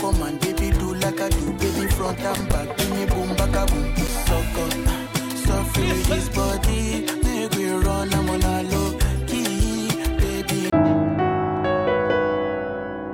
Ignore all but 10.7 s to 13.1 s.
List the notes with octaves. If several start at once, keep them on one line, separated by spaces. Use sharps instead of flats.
G#1 F#2 D#3 E4
F#4
C#5
B4
B4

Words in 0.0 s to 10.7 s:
command, baby, do like I do, baby, front and back, give me boom, back a boom, suck up, so free this body, make we run, I'm on a low key, baby,